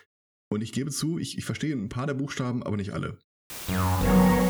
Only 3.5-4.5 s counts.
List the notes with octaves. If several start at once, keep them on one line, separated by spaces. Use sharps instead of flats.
F#2
G1 F#3 B3 A#4 C#5